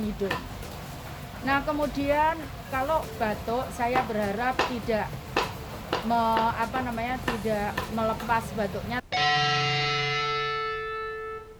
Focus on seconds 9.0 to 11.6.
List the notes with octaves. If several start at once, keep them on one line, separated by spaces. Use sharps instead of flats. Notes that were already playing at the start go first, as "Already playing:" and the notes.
A4 F#5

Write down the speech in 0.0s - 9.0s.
hidung. Nah, kemudian kalau batuk saya berharap tidak me, apa namanya tidak melepas batuknya